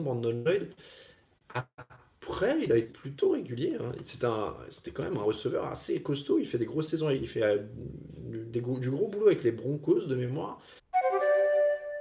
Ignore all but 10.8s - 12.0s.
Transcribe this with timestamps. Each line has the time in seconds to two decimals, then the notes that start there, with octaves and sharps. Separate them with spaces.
10.94 F#5
11.02 C5
11.11 G4
11.20 D5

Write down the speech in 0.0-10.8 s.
Brandon Lloyd. Après, il a été plutôt régulier. Hein. C'était quand même un receveur assez costaud. Il fait des grosses saisons. Il fait euh, du gros boulot avec les Broncos de mémoire.